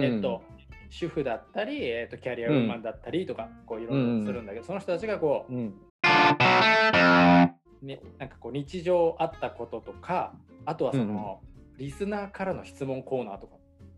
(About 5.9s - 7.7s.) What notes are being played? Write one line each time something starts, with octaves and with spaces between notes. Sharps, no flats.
D3 F4
B2 F#3
A3
F2